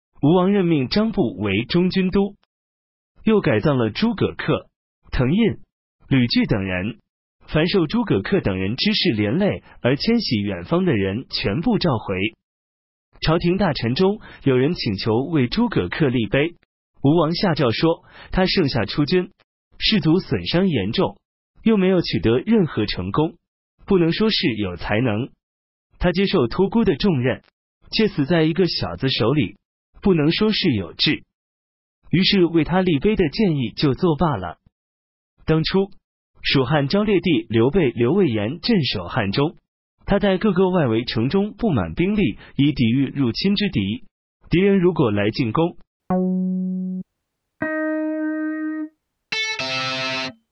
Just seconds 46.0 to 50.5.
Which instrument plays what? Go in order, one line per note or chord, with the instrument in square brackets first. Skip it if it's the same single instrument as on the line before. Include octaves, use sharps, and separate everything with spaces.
[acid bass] F#3
[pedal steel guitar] D#4
[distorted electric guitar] A4
C4 E5